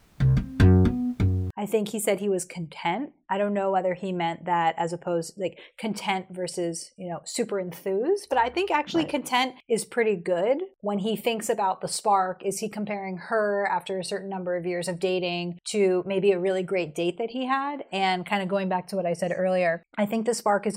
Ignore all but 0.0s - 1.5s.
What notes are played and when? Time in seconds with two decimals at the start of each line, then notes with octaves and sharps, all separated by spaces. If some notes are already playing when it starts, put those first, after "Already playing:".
0.20 C2
0.37 C4
0.60 F#2
0.85 B3
1.20 F#2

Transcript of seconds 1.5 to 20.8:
I think he said he was content. I don't know whether he meant that as opposed like content versus, you know, super enthused, but I think actually Right. content is pretty good when he thinks about the spark. Is he comparing her after a certain number of years of dating to maybe a really great date that he had? And kind of going back to what I said earlier, I think the spark is